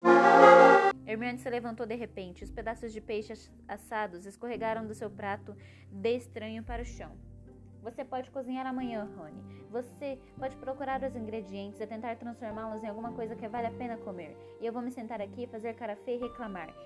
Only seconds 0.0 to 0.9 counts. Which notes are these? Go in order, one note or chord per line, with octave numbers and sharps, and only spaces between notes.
F3 A#3 C#4 F4
G4
G#4
G4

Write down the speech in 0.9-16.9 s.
Hermione se levantou de repente. Os pedaços de peixe assados escorregaram do seu prato de estranho para o chão. Você pode cozinhar amanhã, Rony. Você pode procurar os ingredientes e tentar transformá-los em alguma coisa que vale a pena comer. E eu vou me sentar aqui, fazer cara feia e reclamar.